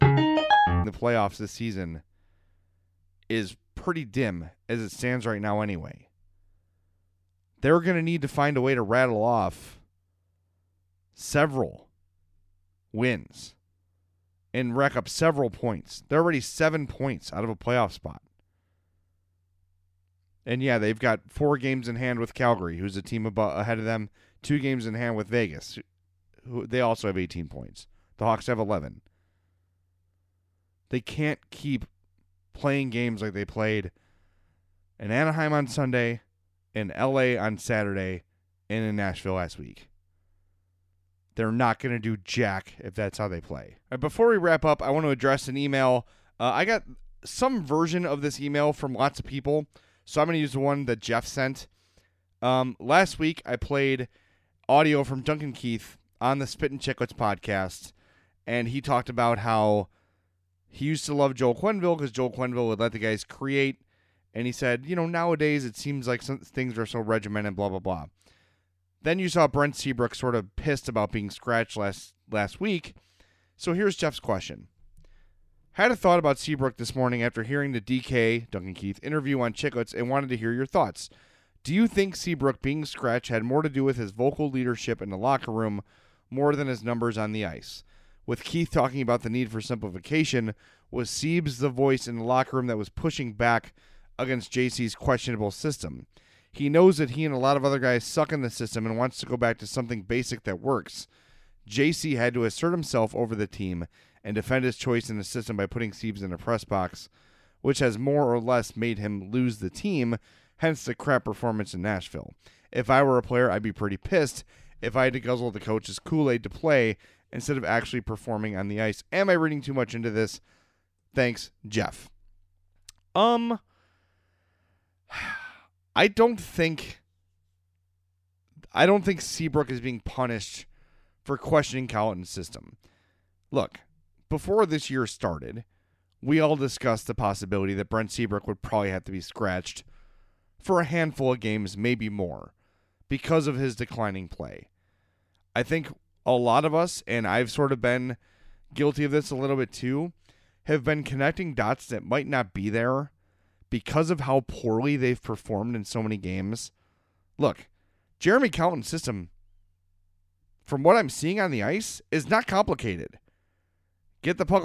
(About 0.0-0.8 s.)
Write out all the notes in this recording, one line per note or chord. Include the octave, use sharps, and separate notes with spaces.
C#3
D#4
D#5
G#5
F2